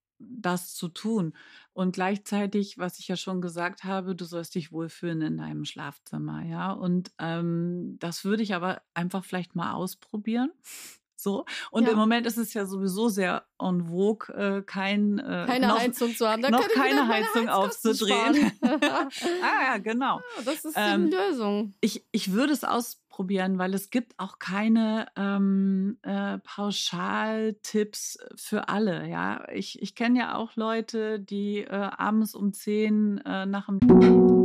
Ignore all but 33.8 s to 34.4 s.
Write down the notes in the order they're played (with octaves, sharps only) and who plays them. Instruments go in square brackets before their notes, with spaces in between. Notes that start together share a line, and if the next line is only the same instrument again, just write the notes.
[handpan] B3
[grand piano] F#3 [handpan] A#3